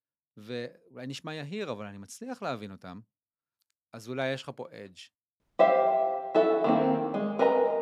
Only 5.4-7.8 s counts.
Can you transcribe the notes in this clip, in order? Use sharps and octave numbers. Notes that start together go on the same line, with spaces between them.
G4 C5 E5 F5
E4 F#4 A4 E5
D#3 A#3 C4
G#3
A#4 B4 D#5 A5 A#5